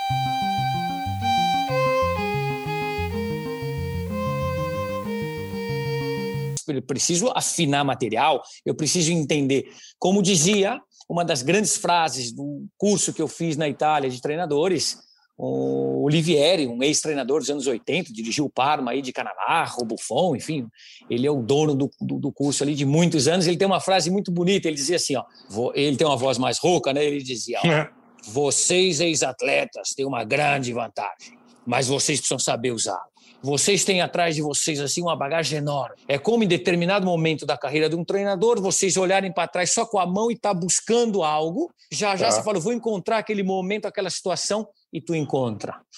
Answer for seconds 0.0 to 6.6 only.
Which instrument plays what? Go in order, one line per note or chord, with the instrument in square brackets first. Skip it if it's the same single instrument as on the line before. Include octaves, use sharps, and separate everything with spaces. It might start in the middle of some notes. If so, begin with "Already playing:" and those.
Already playing: [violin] G5
[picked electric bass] C3
C4
G3
C3
F3
C#4
G2
[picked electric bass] A#3 [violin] G5
[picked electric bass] F3
C#4
[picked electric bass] C#3 [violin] C5
[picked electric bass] C4
F2
[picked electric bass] G3 [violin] G#4
[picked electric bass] C#3
C4
[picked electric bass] D#3 [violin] G#4
[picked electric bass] C4
F2
[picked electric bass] G#3 [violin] A#4
[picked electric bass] D#3
C4
C#3
F2
F2
[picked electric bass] G#3 [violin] C5
[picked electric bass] C#3
F2
D#3
G2
G2
[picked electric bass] G#3 [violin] A#4
[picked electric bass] D#3
G2
[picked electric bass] G3 [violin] A#4
[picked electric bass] C#3
C#3
C#4
G3
C#3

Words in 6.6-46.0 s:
preciso afinar material, eu preciso entender. Como dizia uma das grandes frases do curso que eu fiz na Itália de treinadores, o Olivieri, um ex-treinador dos anos 80, dirigiu o Parma aí de Canavarro, Buffon, enfim, ele é o dono do, do, do, curso ali de muitos anos. Ele tem uma frase muito bonita. Ele dizia assim, ó, ele tem uma voz mais rouca, né? Ele dizia, ó, vocês ex-atletas têm uma grande vantagem, mas vocês precisam saber usá-la. Vocês têm atrás de vocês assim uma bagagem enorme. É como em determinado momento da carreira de um treinador, vocês olharem para trás só com a mão e tá buscando algo. Já já tá. você fala, vou encontrar aquele momento, aquela situação e tu encontra.